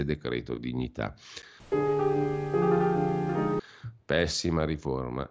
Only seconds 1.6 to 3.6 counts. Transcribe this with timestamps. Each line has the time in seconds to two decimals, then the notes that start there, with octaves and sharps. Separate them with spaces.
1.72 D3 G#4
1.99 G4
2.13 D3
2.54 F3 G#4
2.62 G4
2.71 F4
2.80 G4
2.95 D3
3.29 F4
3.35 G#3 D#4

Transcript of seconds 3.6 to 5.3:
Pessima riforma.